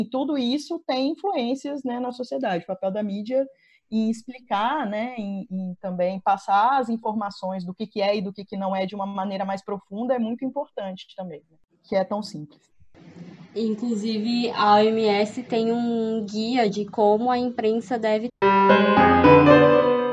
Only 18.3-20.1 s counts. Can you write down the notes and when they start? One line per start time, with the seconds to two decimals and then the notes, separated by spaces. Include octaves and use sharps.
18.42 G3
18.69 G#3 C5
18.97 F2 G#4
19.24 D3 B4
19.46 D5
19.50 B3 C5
19.78 B3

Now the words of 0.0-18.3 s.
tudo isso tem influências, né, na sociedade. O papel da mídia em explicar, né, em, em também passar as informações do que, que é e do que, que não é de uma maneira mais profunda é muito importante também, né, que é tão simples. Inclusive, a OMS tem um guia de como a imprensa deve